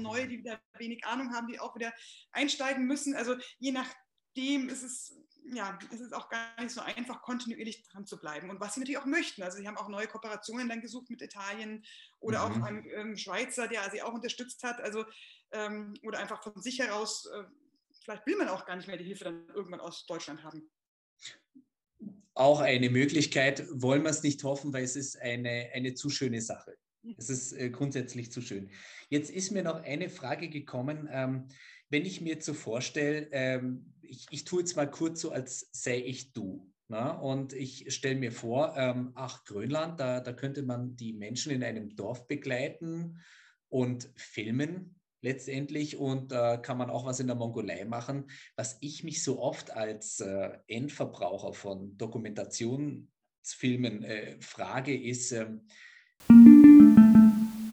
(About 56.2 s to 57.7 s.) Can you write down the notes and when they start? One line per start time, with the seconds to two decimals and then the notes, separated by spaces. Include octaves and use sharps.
56.30 A#3
56.46 D4
56.64 D4
56.80 A3
56.97 A3
57.15 A3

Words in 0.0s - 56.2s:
neue, die wieder wenig Ahnung haben, die auch wieder einsteigen müssen. Also je nachdem ist es ja, es ist auch gar nicht so einfach, kontinuierlich dran zu bleiben. Und was sie natürlich auch möchten. Also sie haben auch neue Kooperationen dann gesucht mit Italien oder mhm. auch einem ähm, Schweizer, der sie auch unterstützt hat. Also ähm, oder einfach von sich heraus, äh, vielleicht will man auch gar nicht mehr die Hilfe dann irgendwann aus Deutschland haben. Auch eine Möglichkeit, wollen wir es nicht hoffen, weil es ist eine, eine zu schöne Sache. Es ist äh, grundsätzlich zu schön. Jetzt ist mir noch eine Frage gekommen. Ähm, wenn ich mir jetzt so vorstelle, ähm, ich, ich tue jetzt mal kurz so, als sei ich du. Na? Und ich stelle mir vor, ähm, ach, Grönland, da, da könnte man die Menschen in einem Dorf begleiten und filmen letztendlich und da äh, kann man auch was in der Mongolei machen. Was ich mich so oft als äh, Endverbraucher von Dokumentationsfilmen äh, frage, ist, ähm,